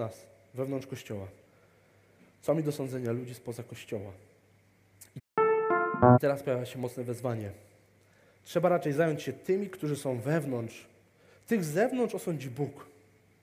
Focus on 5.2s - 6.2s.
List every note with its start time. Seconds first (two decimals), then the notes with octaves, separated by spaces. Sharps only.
5.38 A4
5.70 F4
6.02 B2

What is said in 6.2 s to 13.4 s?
teraz pojawia się mocne wezwanie. Trzeba raczej zająć się tymi, którzy są wewnątrz. Tych z zewnątrz osądzi Bóg.